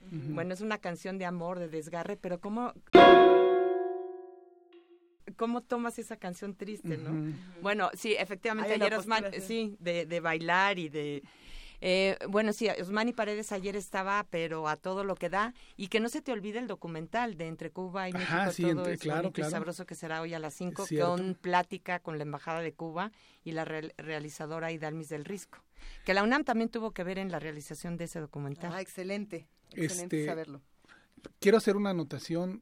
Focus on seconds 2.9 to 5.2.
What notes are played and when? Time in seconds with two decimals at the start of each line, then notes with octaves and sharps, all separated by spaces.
2.95 F4 F#4 B4 C#5